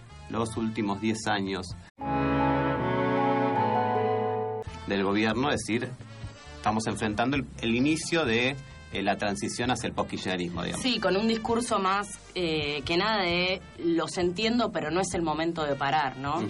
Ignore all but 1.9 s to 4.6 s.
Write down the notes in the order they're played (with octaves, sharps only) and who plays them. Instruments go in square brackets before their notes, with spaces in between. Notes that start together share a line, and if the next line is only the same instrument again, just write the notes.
[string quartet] D2 C#3 E3 G#3 C#4 [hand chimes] G#5
[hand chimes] A5
[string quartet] B2 F#3 A3 C#4
[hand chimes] G#5
[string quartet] A2 G#3 B3 [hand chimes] A5
[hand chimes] F#5
A4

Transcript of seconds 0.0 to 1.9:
los últimos 10 años